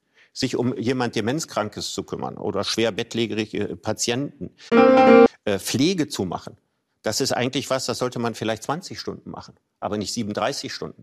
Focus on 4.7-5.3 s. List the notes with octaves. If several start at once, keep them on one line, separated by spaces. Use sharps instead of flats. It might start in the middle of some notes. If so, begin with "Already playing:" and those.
A#3
C4
C4
A#3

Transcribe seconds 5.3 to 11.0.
äh, Pflege zu machen. Das ist eigentlich was, das sollte man vielleicht 20 Stunden machen, aber nicht 37 Stunden.